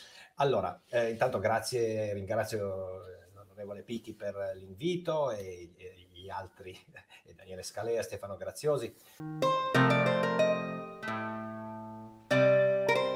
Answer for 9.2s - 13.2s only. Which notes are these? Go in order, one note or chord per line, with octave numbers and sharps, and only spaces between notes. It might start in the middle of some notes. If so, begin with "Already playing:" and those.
Already playing: D#3
C5
C3 F3 A3 A#4
D5
C5
A#4
D#5
A3
A2
C3 G3 D5
A#4
C5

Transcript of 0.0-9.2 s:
Allora, eh, intanto grazie, ringrazio l'onorevole Picchi per l'invito e, e gli altri, e Daniele Scalea, Stefano Graziosi.